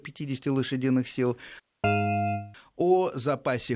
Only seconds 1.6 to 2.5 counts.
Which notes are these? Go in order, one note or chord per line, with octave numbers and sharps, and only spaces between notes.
G#2 F5 D#7 E7